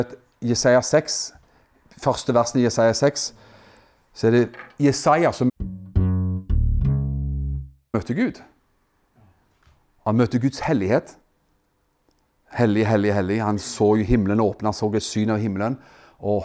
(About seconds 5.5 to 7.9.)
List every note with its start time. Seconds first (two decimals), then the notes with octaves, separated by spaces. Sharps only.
5.60 G2 F#3
5.96 F#2
6.50 D1
6.81 C#2 C#3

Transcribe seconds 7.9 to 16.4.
møter Gud. Han møter Guds hellighet. Hellig, hellig, hellig. Han så jo himmelen åpne, han så et syn av himmelen. Og